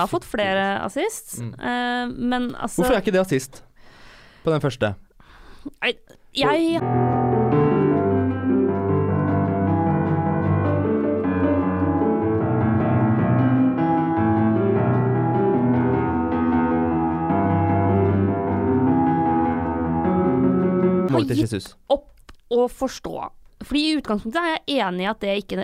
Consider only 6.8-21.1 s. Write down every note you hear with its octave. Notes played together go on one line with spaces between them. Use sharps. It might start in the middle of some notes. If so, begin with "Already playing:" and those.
Already playing: E1
E2
E1
A3
D3
G3
G2
C4
C4
G3
G2
D3
G1
G2
G2
E3
G1
E3
G1
G1
D4
A3
D4
F#2
D4
F#2
E3
A3
A2
B1
A2
B1
A2
B1
C4
C4
E3
E3
A2
A2
G3
B1
B1
E3
G3
B2
E2
E2
E2
E2
E2
E2
E3
E3
G2
E3
G2
G3
G3
G2
E2
C3
E3
E3
E2
E2
E2
E3
F#3
C3
F#3
F#3
F#3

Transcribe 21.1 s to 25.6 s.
har gitt Jesus. opp å forstå. Fordi i utgangspunktet er jeg enig i at det ikke